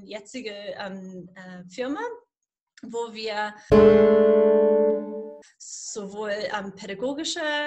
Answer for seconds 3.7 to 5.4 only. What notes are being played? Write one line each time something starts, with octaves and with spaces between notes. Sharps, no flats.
G#3 A3 D4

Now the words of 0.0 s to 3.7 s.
jetzigen ähm, äh, Firma, wo wir